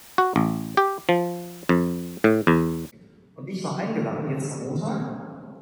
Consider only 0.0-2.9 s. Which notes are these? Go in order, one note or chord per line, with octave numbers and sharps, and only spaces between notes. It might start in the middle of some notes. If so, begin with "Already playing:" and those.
F#4
A1
G4
F3
F2
A2
E2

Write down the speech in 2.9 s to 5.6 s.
Und ich war eingeladen jetzt am Montag